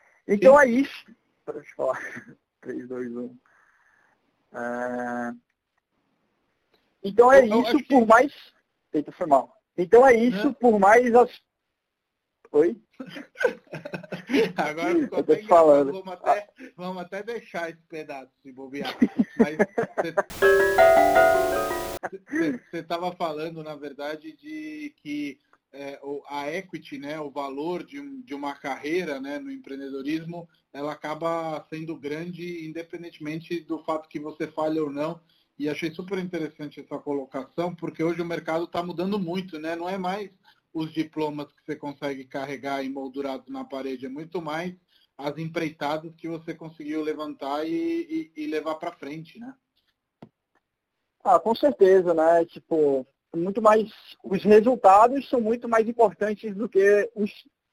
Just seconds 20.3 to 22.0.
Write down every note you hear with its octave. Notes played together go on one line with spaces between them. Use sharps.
G4 A#4 C#5 D5
F4 D5
A4 C5 E5 F#5
D4 F5 G5
F4 A4 C5 E5 F#5
F#4
A4 C#5
F4